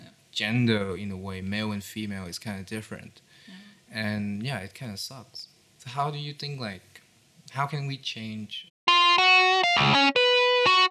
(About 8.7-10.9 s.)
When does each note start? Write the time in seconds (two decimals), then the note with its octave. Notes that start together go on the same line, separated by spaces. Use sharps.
8.88 F4
9.18 F#4
9.64 F5
9.76 C#2
9.95 C#4
10.16 B4
10.66 F#4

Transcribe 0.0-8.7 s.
yeah. gender in a way, male and female is kind of different, and yeah, it kind of sucks. So how do you think like, how can we change